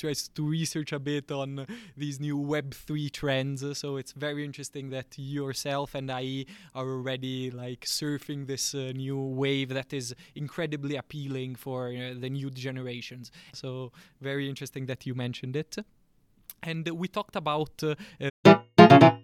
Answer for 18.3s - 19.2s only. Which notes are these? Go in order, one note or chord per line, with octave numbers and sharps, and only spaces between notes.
E3 G3
F3 G#3
C#3 F3
C3 E3